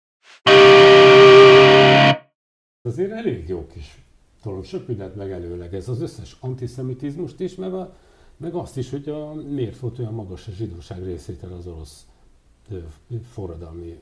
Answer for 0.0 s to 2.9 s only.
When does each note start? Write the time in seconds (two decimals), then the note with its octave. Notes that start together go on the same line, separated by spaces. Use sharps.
0.47 C#3 D#4 G4